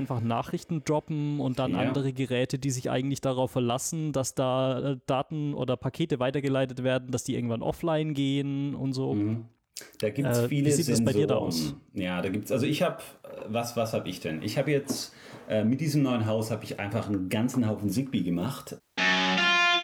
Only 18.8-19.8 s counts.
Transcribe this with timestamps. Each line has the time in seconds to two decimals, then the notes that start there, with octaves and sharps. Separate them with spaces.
18.99 F#2
19.38 F4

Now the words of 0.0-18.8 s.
einfach Nachrichten droppen und dann ja. andere Geräte, die sich eigentlich darauf verlassen, dass da äh, Daten oder Pakete weitergeleitet werden, dass die irgendwann offline gehen und so. Mhm. Da gibt es äh, viele wie sieht Sensoren. Das bei dir da aus? Ja, da gibt es, also ich habe, was, was habe ich denn? Ich habe jetzt äh, mit diesem neuen Haus habe ich einfach einen ganzen Haufen Zigbee gemacht.